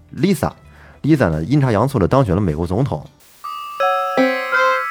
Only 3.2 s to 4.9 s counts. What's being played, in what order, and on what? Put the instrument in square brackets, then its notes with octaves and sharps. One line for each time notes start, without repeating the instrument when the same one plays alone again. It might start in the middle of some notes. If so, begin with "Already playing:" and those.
[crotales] D6 D#6
[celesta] C#5 F#5 [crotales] E6 G#6 D#7
[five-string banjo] C4 [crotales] B6 C#7
[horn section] C5 [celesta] F6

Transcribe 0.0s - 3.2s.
Lisa，Lisa 呢阴差阳错的当选了美国总统，